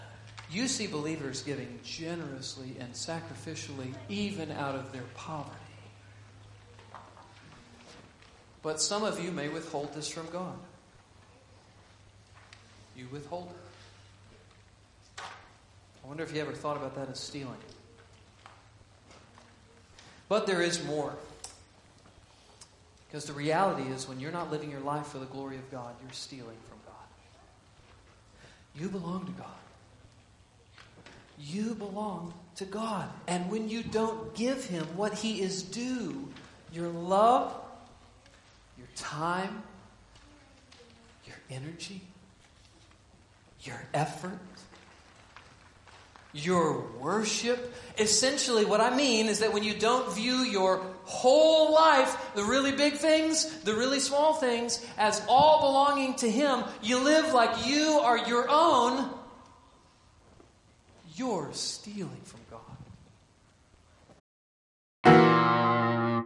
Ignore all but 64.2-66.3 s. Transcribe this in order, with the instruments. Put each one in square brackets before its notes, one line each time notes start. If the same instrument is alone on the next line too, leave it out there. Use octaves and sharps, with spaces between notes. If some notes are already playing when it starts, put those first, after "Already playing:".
[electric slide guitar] A#2 [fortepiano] E3 A#3 F#4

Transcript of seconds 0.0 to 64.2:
You see believers giving generously and sacrificially, even out of their poverty. But some of you may withhold this from God. You withhold it. I wonder if you ever thought about that as stealing. But there is more. Because the reality is, when you're not living your life for the glory of God, you're stealing from God. You belong to God. You belong to God. And when you don't give Him what He is due, your love, your time, your energy, your effort, your worship. Essentially, what I mean is that when you don't view your whole life, the really big things, the really small things, as all belonging to Him, you live like you are your own, you're stealing from God.